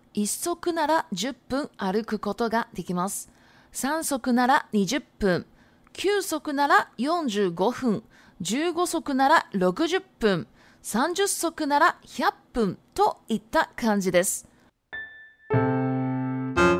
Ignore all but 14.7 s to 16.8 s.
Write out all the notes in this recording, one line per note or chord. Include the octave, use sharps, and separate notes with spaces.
A6
C3 A4
F#2 F3 C#5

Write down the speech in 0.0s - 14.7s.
1足なら10分歩くことができます。3足なら20分、9足なら45分、15足なら60分、30足なら100分といった感じです。